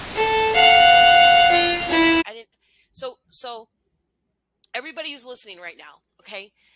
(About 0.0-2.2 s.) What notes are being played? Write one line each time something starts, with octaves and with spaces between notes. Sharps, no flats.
A4
F5 F#5
F4
E4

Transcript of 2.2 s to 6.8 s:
I didn't. So, so everybody who's listening right now, okay,